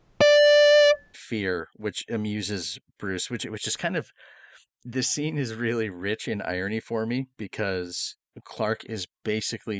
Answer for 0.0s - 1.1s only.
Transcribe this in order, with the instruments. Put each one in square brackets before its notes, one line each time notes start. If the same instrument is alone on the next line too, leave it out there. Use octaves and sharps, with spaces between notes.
[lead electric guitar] D5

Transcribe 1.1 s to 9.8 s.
fear, which amuses Bruce, which which is kind of this scene is really rich in irony for me because Clark is basically